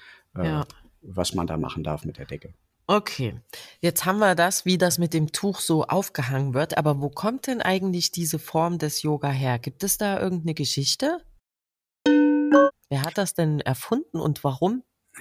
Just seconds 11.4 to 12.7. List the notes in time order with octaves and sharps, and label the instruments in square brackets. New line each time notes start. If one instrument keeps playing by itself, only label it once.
[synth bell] D4 B4
[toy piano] D4 C#5 C#6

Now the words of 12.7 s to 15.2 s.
Wer hat das denn erfunden und warum?